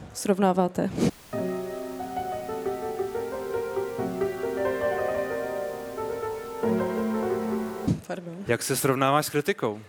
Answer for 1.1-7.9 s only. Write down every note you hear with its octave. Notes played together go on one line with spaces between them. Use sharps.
C3 F#3 D#5
F#5
F#5
D#5
A4
G4
A4
G4
A#4
C5
A#4
G4
C3 F#3 F#4
G4
A#4
D5
C5
D5
F#5
D#5
D#5
D5
A#4
A4
A#4
A4
A2 F#3 A#4
C5
A#4
A4
F#4
G4
G4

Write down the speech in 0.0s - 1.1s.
Srovnáváte?